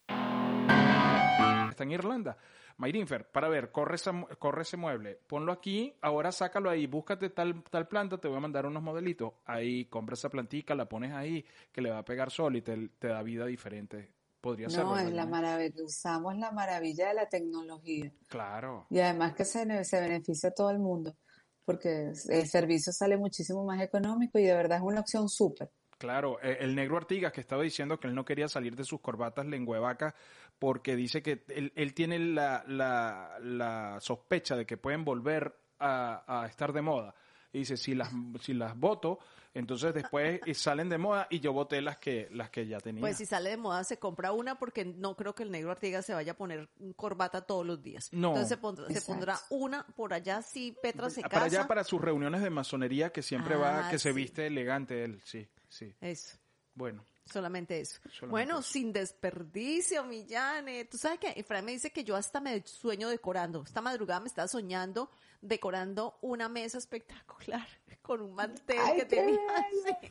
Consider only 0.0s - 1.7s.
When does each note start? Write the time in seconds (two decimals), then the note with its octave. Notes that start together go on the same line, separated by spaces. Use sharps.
0.10 B2 G#3
0.69 G1 D2 G#2 C#3 G6
0.90 B3 E4
1.17 F#5 G5
1.39 A2 D6 E6